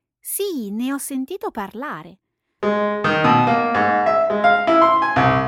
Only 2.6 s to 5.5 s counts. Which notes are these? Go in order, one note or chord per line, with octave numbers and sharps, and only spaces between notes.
G#3
D#3
B2
A#3
G#2
E5
G#3
F5
E4
C6
G#5
C2